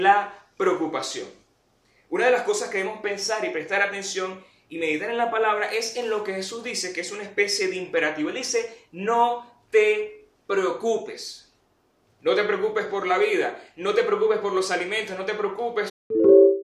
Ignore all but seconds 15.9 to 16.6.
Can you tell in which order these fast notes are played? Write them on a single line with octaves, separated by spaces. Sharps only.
A4 E4 C5 G4 C#5